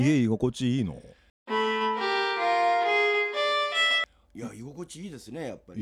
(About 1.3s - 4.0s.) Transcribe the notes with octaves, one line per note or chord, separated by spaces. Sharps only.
A3 B5
G4 A#4
F4 A#4
G#4
D5
E5